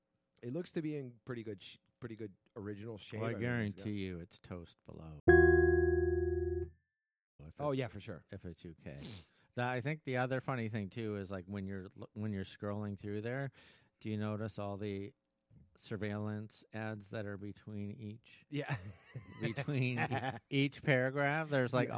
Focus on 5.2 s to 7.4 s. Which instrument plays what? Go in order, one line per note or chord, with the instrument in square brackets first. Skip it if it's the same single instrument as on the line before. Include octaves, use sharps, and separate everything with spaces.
[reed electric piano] E2 F4 F#4 G#6